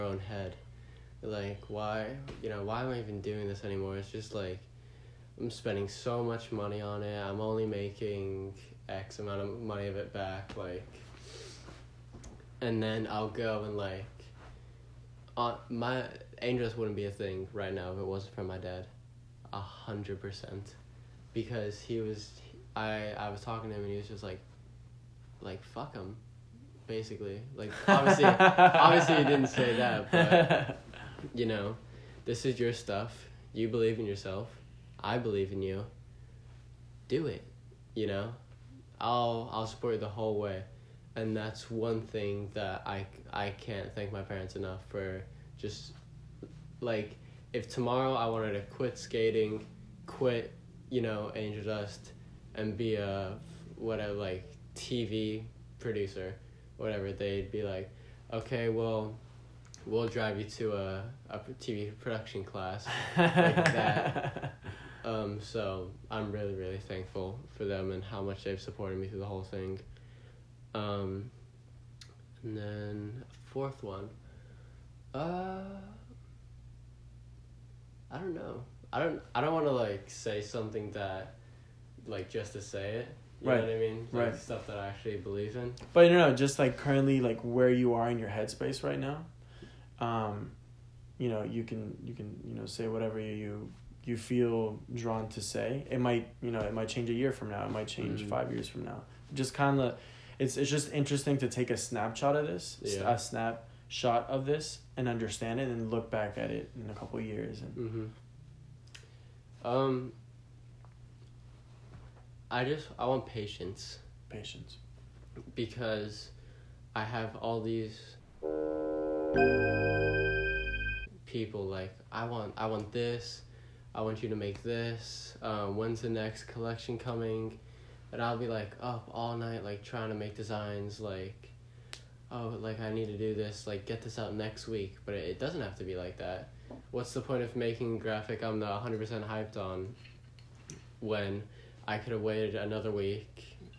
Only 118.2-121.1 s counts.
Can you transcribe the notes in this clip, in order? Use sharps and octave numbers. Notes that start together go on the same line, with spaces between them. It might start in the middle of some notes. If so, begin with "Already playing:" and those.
D#2
G#1 G4 F5 G6 D#7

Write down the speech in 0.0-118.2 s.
own head, like why you know why am I even doing this anymore? It's just like I'm spending so much money on it. I'm only making X amount of money of it back, like, and then I'll go and like, uh, my Angels wouldn't be a thing right now if it wasn't for my dad, a hundred percent, because he was, I I was talking to him and he was just like, like fuck him, basically, like obviously obviously he didn't say that, but you know, this is your stuff. You believe in yourself. I believe in you. Do it. You know, I'll I'll support you the whole way, and that's one thing that I I can't thank my parents enough for. Just like if tomorrow I wanted to quit skating, quit, you know, Angel Dust, and be a whatever like TV producer, whatever, they'd be like, okay, well, we'll drive you to a, a TV production class like that. Um, so I'm really, really thankful for them and how much they've supported me through the whole thing. Um, and then fourth one, uh, I don't know. I don't. I don't want to like say something that, like, just to say it. You Right. know what I mean? Like Right. Stuff that I actually believe in. But no, no, just like currently, like where you are in your headspace right now, um, you know, you can you can you know say whatever you you feel drawn to say. It might you know it might change a year from now. It might change Mhm. five years from now. Just kind of, it's it's just interesting to take a snapshot of this, Yeah. a snapshot of this, and understand it, and look back at it in a couple of years. And Mm-hmm. Um. I just I want patience patience. because I have all these